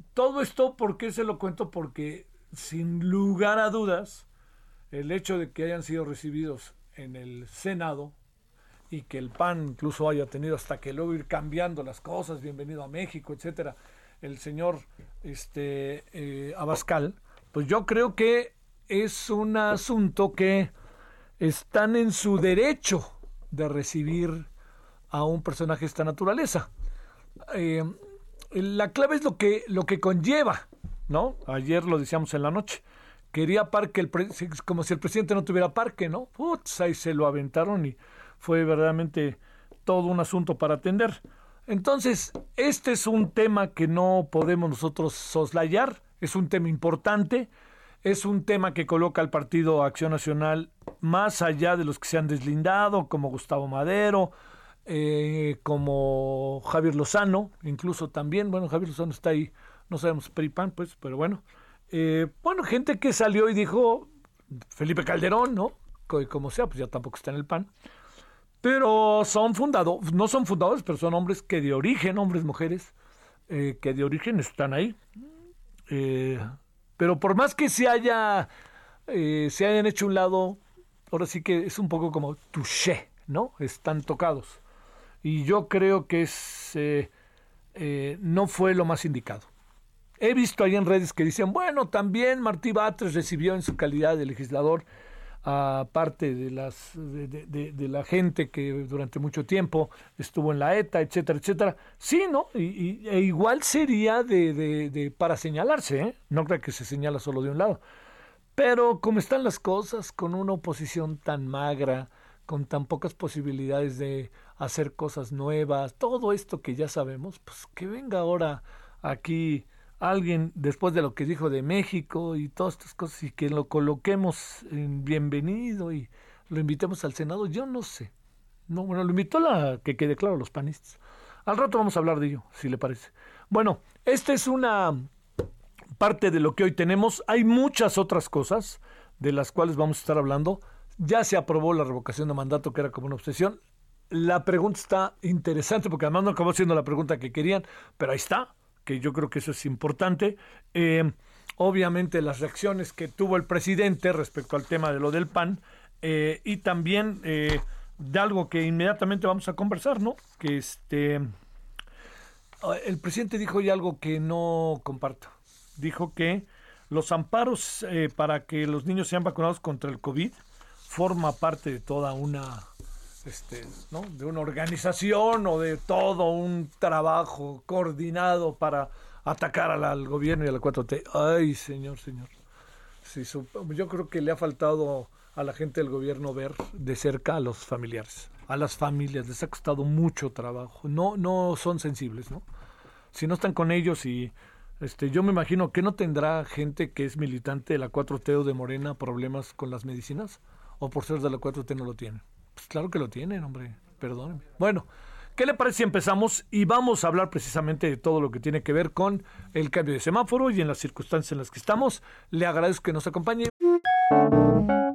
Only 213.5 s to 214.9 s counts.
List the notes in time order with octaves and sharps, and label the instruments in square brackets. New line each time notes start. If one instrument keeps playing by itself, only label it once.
[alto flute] F4
[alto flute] F#5 [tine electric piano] G#6
[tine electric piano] D3 A3 C#4
[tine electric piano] B1 D#3 A3 [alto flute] D4
[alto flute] G#3
[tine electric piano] C#4 F#5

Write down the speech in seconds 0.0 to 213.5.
todo esto, ¿por qué se lo cuento? Porque sin lugar a dudas, el hecho de que hayan sido recibidos en el Senado y que el PAN incluso haya tenido hasta que luego ir cambiando las cosas, bienvenido a México, etcétera, el señor este, eh, Abascal, pues yo creo que es un asunto que están en su derecho de recibir a un personaje de esta naturaleza. Eh, la clave es lo que, lo que conlleva, ¿no? Ayer lo decíamos en la noche. Quería parque, el como si el presidente no tuviera parque, ¿no? Putz, ahí se lo aventaron y fue verdaderamente todo un asunto para atender. Entonces, este es un tema que no podemos nosotros soslayar, es un tema importante. es un tema que coloca al Partido Acción Nacional más allá de los que se han deslindado, como Gustavo Madero, eh, como Javier Lozano, incluso también, bueno, Javier Lozano está ahí, no sabemos PRIPAN, pues, pero bueno. Eh, bueno, gente que salió y dijo, Felipe Calderón, ¿no? Como sea, pues ya tampoco está en el PAN. Pero son fundados, no son fundadores, pero son hombres que de origen, hombres, mujeres, eh, que de origen están ahí. pero por más que se haya, se hayan hecho un lado, ahora sí que es un poco como touché, ¿no? Están tocados y yo creo que es, eh, eh, no fue lo más indicado. He visto ahí en redes que dicen, bueno, también Martí Batres recibió en su calidad de legislador a parte de, las, de, la gente que durante mucho tiempo estuvo en la ETA, etcétera, etcétera. Sí, ¿no? Y, e igual sería de, para señalarse, ¿eh? No creo que se señala solo de un lado. Pero como están las cosas, con una oposición tan magra, con tan pocas posibilidades de hacer cosas nuevas, todo esto que ya sabemos, pues que venga ahora aquí alguien después de lo que dijo de México y todas estas cosas y que lo coloquemos en bienvenido y lo invitemos al Senado, yo no sé. No, bueno, lo invitó la que quede claro los panistas. Al rato vamos a hablar de ello, si le parece. Bueno, esta es una parte de lo que hoy tenemos. Hay muchas otras cosas de las cuales vamos a estar hablando. Ya se aprobó la revocación de mandato, que era como una obsesión. La pregunta está interesante, porque además no acabó siendo la pregunta que querían, pero ahí está, que yo creo que eso es importante. Eh, obviamente las reacciones que tuvo el presidente respecto al tema de lo del PAN, eh, y también eh, de algo que inmediatamente vamos a conversar, ¿no? Que este el presidente dijo ya algo que no comparto. Dijo que los amparos para que los niños sean vacunados contra el COVID forma parte de toda una este, ¿no? de una organización o de todo un trabajo coordinado para atacar al, gobierno y a la 4T. Ay, señor, señor. Sí, yo creo que le ha faltado a la gente del gobierno ver de cerca a los familiares, a las familias, les ha costado mucho trabajo. No, no son sensibles, ¿no? Si no están con ellos y este, yo me imagino que no tendrá gente que es militante de la 4T o de Morena problemas con las medicinas o por ser de la 4T no lo tienen. Pues claro que lo tienen, hombre, perdónenme. Bueno, ¿qué le parece si empezamos y vamos a hablar precisamente de todo lo que tiene que ver con el cambio de semáforo y en las circunstancias en las que estamos? Le agradezco que nos acompañe.